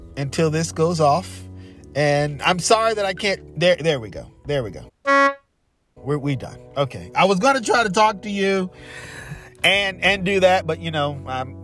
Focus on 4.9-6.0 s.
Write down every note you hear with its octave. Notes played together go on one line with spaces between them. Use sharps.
C#4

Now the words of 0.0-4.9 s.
until this goes off. And I'm sorry that I can't. There, there we go. There we go.